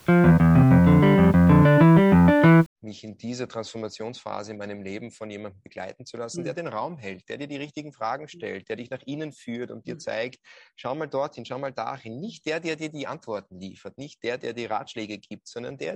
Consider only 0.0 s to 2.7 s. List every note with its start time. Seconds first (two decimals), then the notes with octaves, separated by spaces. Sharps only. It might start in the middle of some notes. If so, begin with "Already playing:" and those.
0.08 F3
0.24 E2
0.40 E2
0.55 C3
0.71 F2
0.87 D3
1.02 G3
1.18 F2
1.34 F2
1.49 D3
1.65 D4
1.81 E3
1.97 G3
2.12 F2
2.28 D4
2.44 E3